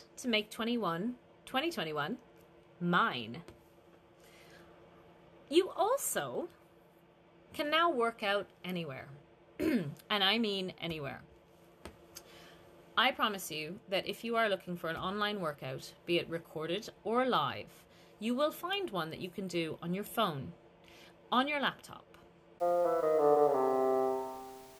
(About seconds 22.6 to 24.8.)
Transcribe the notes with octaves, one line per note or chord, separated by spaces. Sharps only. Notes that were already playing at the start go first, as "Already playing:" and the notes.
Already playing: F3
E3
D#3
D3
D3
C#3
C3